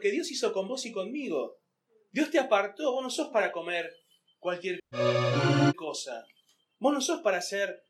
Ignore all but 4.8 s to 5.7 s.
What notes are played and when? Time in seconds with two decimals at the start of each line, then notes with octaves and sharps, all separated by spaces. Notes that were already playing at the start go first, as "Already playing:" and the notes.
4.91 B2 C#5 D5 D#6
5.29 C#3 D4 F4 F6 F#6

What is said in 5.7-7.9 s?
cosa. Vos no sos para hacer